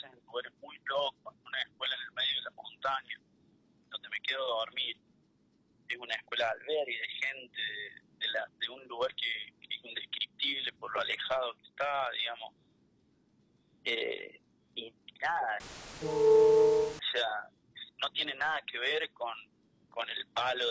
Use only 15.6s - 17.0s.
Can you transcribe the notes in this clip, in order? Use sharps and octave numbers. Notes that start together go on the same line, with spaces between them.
D#3 D#4 A4